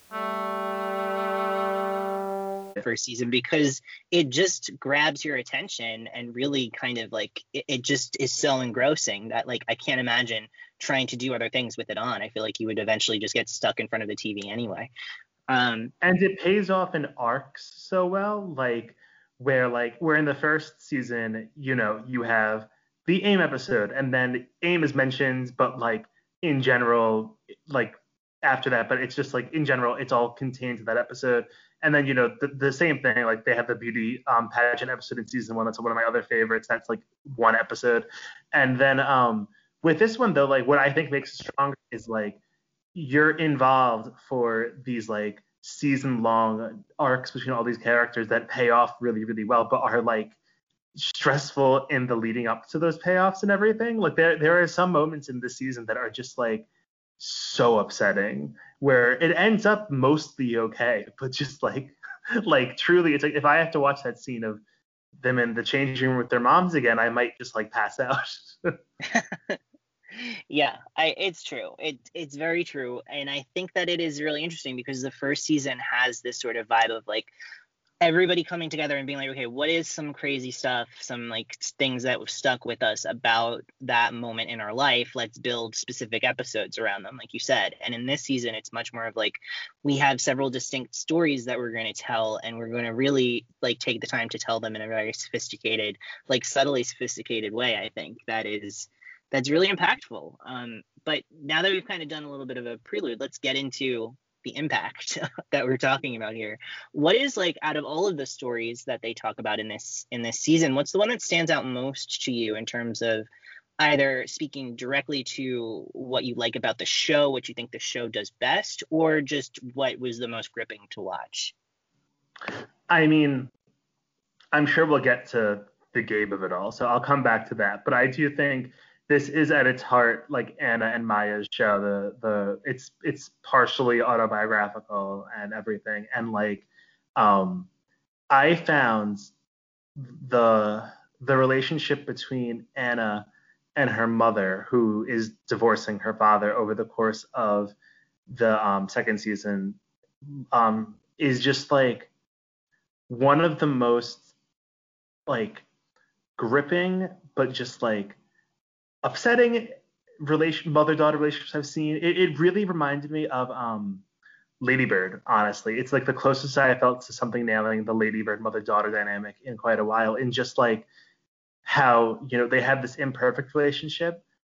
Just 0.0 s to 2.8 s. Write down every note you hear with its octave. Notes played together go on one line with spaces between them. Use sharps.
G3 A3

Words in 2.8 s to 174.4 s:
the first season because it just grabs your attention and really kind of like it, it just is so engrossing that like I can't imagine trying to do other things with it on. I feel like you would eventually just get stuck in front of the TV anyway. Um, and it pays off in arcs so well, like where like where in the first season, you know, you have the AIM episode, and then AIM is mentioned, but like in general, like after that, but it's just like in general, it's all contained to that episode. And then you know the, the same thing, like they have the beauty um, pageant episode in season one. That's one of my other favorites. That's like one episode. And then um, with this one though, like what I think makes it stronger is like you're involved for these like season long arcs between all these characters that pay off really, really well, but are like stressful in the leading up to those payoffs and everything. Like there there are some moments in this season that are just like so upsetting where it ends up mostly okay, but just like like truly it's like if I have to watch that scene of them in the changing room with their moms again, I might just like pass out. yeah, I, it's true. It, it's very true. And I think that it is really interesting because the first season has this sort of vibe of like everybody coming together and being like, okay, what is some crazy stuff, some like things that have stuck with us about that moment in our life? Let's build specific episodes around them, like you said. And in this season, it's much more of like we have several distinct stories that we're going to tell, and we're going to really like take the time to tell them in a very sophisticated, like subtly sophisticated way. I think that is that's really impactful. Um, but now that we've kind of done a little bit of a prelude, let's get into the impact that we're talking about here. What is like out of all of the stories that they talk about in this in this season, what's the one that stands out most to you in terms of either speaking directly to what you like about the show, what you think the show does best, or just what was the most gripping to watch? I mean, I'm sure we'll get to the Gabe of it all, so I'll come back to that. But I do think this is at its heart like Anna and Maya's show. The the it's it's partially autobiographical and everything. And like um I found the the relationship between Anna and her mother, who is divorcing her father over the course of the um, second season, um, is just like one of the most like gripping, but just like upsetting relation mother daughter relationships I've seen. It, it really reminded me of um, Ladybird. Honestly, it's like the closest I felt to something nailing the Ladybird mother daughter dynamic in quite a while. In just like how you know they have this imperfect relationship,